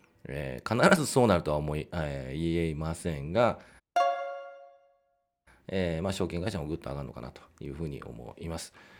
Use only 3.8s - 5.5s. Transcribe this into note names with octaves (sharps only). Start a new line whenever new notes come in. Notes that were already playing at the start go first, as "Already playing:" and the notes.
C#5 F5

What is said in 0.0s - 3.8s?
えー、必ずそうなるとは思い、えー、言えませんが、